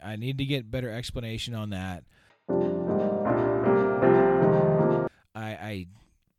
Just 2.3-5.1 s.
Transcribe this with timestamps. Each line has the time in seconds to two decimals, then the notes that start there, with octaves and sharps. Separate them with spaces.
2.49 F2 C3 G3 D4 F4
2.87 G#2 G3 A#3 D#4
3.25 C2 A#2 G3 D4 F4
3.63 C3 G3 A#3
4.02 C2 C3 F3 C4 F4
4.40 F2 C3 D#3 G#3 D#4
4.78 C3 F3 A#3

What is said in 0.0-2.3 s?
I need to get better explanation on that.